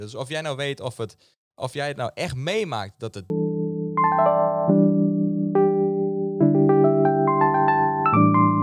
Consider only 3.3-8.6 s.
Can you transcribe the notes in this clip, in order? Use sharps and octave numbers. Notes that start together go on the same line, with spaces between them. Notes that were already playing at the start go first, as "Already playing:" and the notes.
Already playing: E3 G3 D4 A4
C6
A5
G5
E5
D5
E3 G3 D4
G4
D3 G3 D4 E4
G4
G4
E5
G5
C6
A5
G5
A5
E6
A2 E3 G3 D4 D6
C6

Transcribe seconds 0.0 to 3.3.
Dus of jij nou weet of, het, of jij het nou echt meemaakt dat het